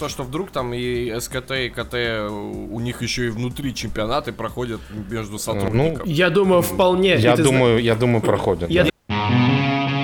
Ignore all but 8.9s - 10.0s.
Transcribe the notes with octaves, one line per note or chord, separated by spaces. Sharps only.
G#2
B2
C#3
C#3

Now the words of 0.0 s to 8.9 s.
то, что вдруг там и СКТ, и КТ, у них еще и внутри чемпионаты проходят между сотрудниками. Ну, я думаю, вполне. Я думаю, знаешь. я думаю, проходят. Я да,